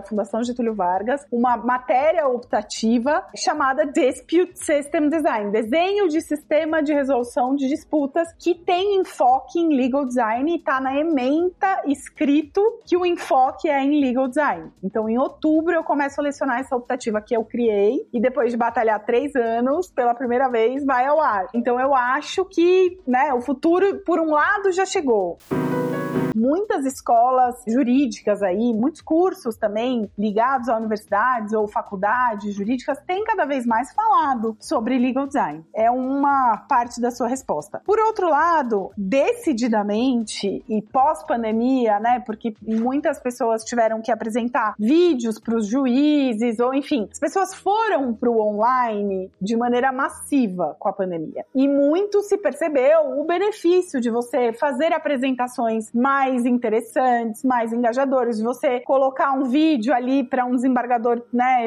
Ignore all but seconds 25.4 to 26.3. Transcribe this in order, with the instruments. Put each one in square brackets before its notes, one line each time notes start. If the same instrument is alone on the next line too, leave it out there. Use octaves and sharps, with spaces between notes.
[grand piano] C3 D#3 F#3 B3
B4
C#5
C3 D#3 F#3 B3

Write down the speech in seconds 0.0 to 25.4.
Fundação Getúlio Vargas uma matéria optativa chamada Dispute System Design, desenho de sistema de resolução de disputas que tem enfoque em legal design e está na ementa escrito que o enfoque é em legal design. Então, em outubro, eu começo a lecionar essa optativa que eu criei e depois de batalhar três anos, pela primeira vez, vai ao ar. Então eu acho que, né, o futuro, por um lado, já chegou.